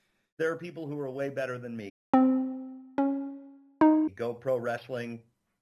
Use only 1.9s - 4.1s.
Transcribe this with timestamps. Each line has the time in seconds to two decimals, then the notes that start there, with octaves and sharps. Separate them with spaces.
2.14 C4
2.98 C#4
3.81 D#4